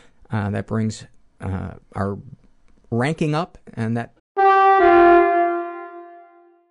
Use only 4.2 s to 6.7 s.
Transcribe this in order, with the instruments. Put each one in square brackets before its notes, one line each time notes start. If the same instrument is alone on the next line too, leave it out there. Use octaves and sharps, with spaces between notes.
[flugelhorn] G4
F4